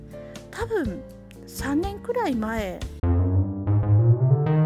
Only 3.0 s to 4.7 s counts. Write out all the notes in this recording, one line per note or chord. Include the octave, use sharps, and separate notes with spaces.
F2
F#2
G2
G#2
G#2
A#2
B2
C3
D3
D#3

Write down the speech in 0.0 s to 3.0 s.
多分 3年くらい前